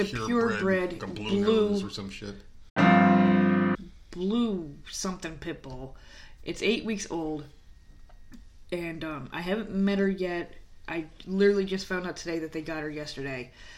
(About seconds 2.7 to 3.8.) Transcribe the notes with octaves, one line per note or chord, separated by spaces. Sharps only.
G1 G2 F3 C4 F4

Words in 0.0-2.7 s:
purebred like a blue, blue- or some shit.